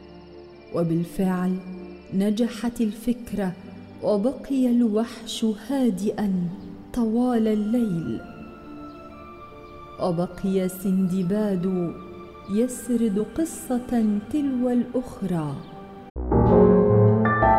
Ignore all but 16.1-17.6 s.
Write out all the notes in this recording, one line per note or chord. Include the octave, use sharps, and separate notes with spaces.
B1
D#1
F#3 G#3 C5
A2
D6 A6
B1 E5 G5 A5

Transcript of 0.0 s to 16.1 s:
وبالفعل نجحت الفكرة وبقي الوحش هادئا طوال الليل. وبقي سندباد يسرد قصة تلو الأخرى